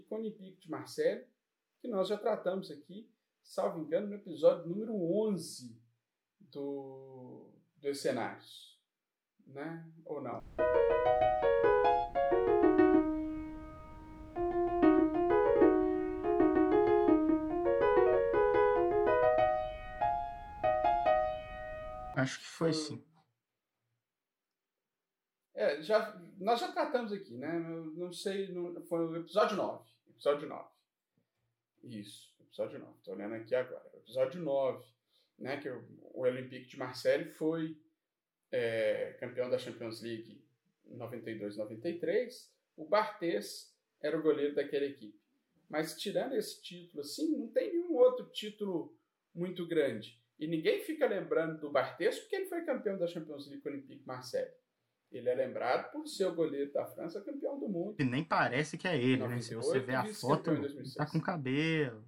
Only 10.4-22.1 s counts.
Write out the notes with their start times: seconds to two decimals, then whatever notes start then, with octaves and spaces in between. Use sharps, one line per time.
10.59 B4 D#5
10.74 A#4 C#5
10.90 B4 D#5
11.05 D#5 F#5
11.21 D#5 F#5
11.42 A#4 C#5
11.63 G#4 B4
11.84 F5 G#5
12.15 C#5 F5
12.31 F#4 A#4
12.47 F4 G#4
12.62 D#4 F#4
12.78 D#4 F#4
12.94 D#4
14.36 F4
14.51 F4
14.67 F4
14.82 D#4 F#4
14.98 D#4
15.14 F4
15.30 G#4 B4
15.45 A#4 C#5
15.56 G#4
15.61 D#4 F#4
16.24 F4 G#4
16.40 D#4 F#4
16.55 D#4 F#4
16.71 F4 G#4
16.87 F4 G#4
17.08 D#4
17.29 D#4
17.50 F4
17.65 A#4 C#5
17.81 G#4 B4
17.96 F#4 A#4
18.06 D#5
18.13 A#4 C#5
18.33 G#4 B4
18.54 G#4 B4
18.76 F4
18.91 F4 G#4
19.07 B4 D#5
19.22 D#5 F#5
19.38 D#5 F#5
20.01 F5 G#5
20.64 D#5 F#5
20.84 F5 G#5
21.06 D#5 F#5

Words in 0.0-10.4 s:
com o Olympique de Marseille, que nós já tratamos aqui, salvo engano, no episódio número 11 do, dos cenários. Né? Ou não?